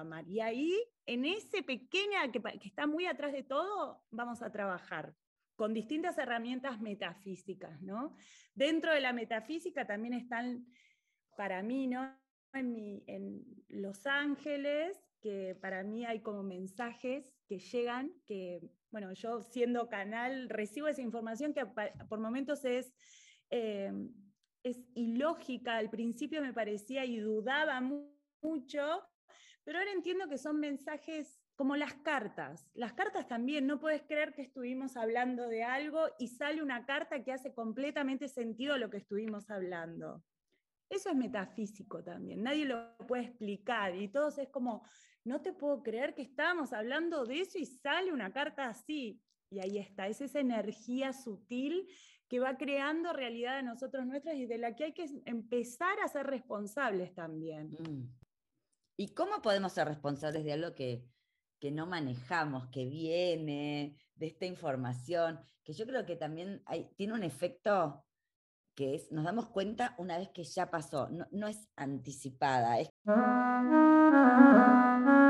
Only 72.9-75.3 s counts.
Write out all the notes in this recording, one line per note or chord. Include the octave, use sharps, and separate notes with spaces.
G#3
B3
D#4
C#4
B3
C#4
G#3
B3
C#4